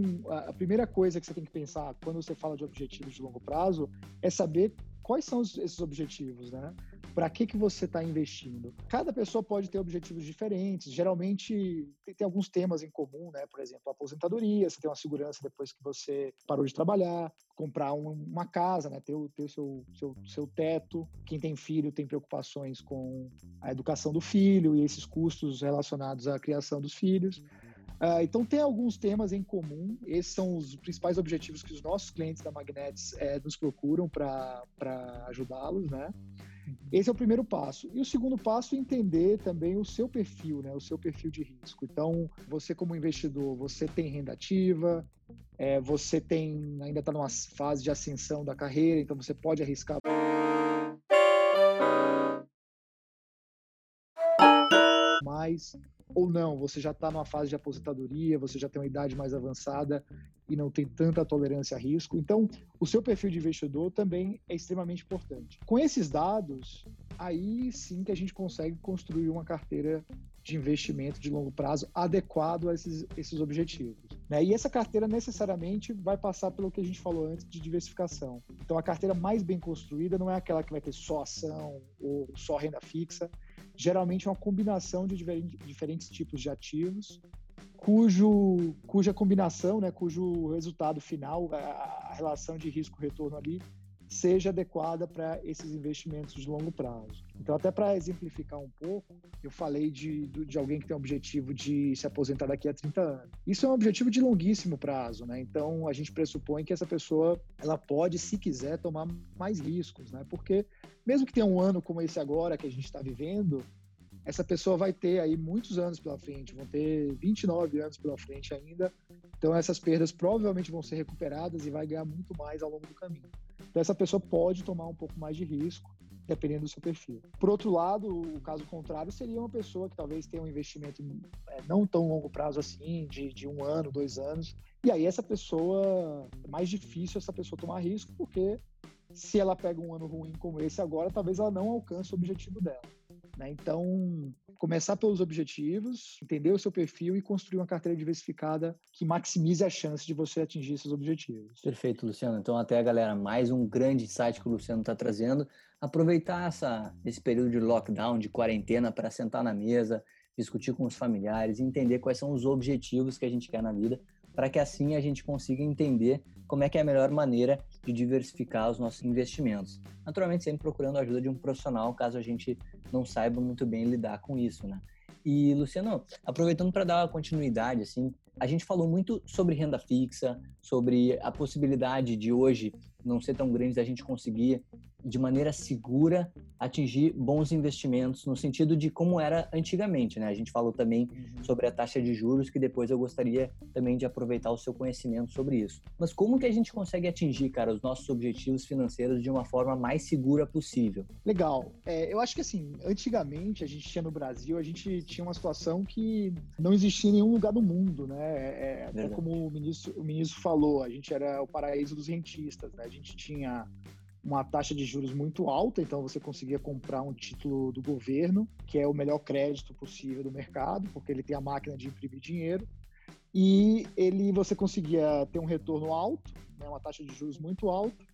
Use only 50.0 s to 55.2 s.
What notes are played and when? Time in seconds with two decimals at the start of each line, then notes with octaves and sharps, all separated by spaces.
50.05 D3 A#3 D#4
51.11 F4 G4 C#5 D5
51.53 G3 D5
51.79 C#3 G3 B3 C#4 D#4
54.17 E5
54.39 D4 A#4 G#5 A#5 E6
54.71 E4 A#4 D5 F#6 F7